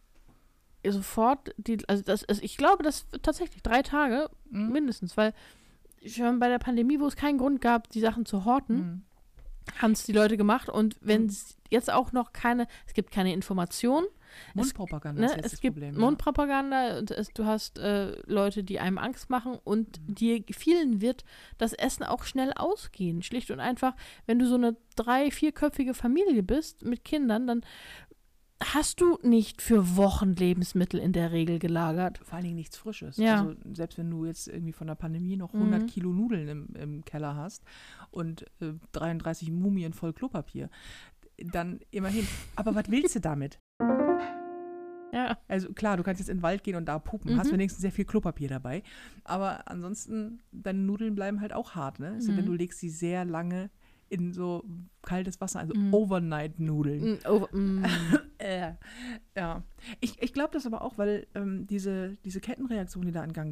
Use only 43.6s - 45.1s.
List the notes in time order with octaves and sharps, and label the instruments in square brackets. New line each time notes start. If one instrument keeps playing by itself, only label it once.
[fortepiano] A#3
C4
D4
F4